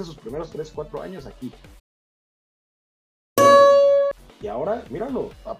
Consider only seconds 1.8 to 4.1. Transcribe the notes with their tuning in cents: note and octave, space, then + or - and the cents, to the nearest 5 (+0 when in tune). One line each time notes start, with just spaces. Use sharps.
C#5 +25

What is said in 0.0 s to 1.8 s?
de sus primeros 3, 4 años aquí.